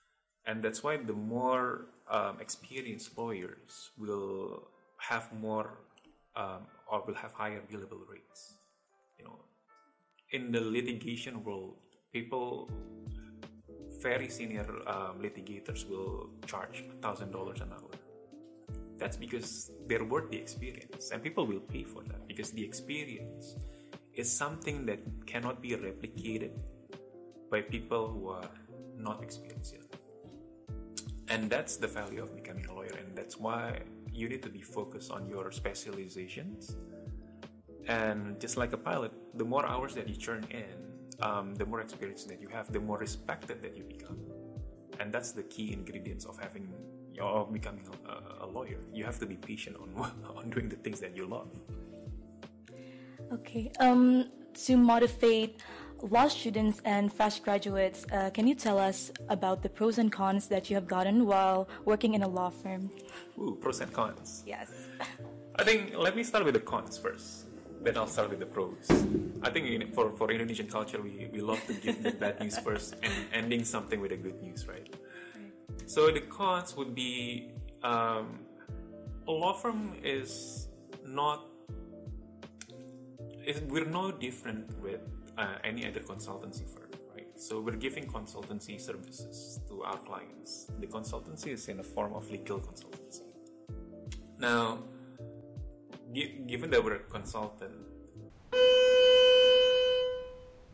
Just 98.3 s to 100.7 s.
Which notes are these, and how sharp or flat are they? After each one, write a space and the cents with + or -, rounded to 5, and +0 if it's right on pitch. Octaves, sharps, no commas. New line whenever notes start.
B4 +40